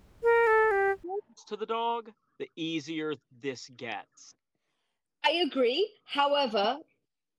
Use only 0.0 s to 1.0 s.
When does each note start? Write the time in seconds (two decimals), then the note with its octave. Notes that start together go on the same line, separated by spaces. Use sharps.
0.23 A#4
0.47 A4
0.71 G4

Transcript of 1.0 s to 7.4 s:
to the dog, the easier this gets. I agree. However,